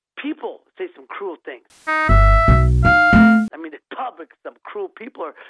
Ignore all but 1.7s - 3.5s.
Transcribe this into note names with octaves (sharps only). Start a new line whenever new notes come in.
D#4
G1 E5
B1
D#4 F5
A3 C4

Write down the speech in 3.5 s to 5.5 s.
I mean, the public, some cruel people are.